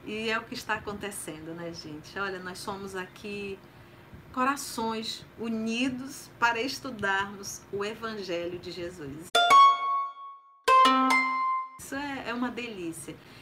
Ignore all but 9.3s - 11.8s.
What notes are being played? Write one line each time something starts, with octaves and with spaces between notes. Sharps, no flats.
F5
C#6
C5
C4
C6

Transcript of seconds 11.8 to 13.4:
Isso é, é, uma delícia.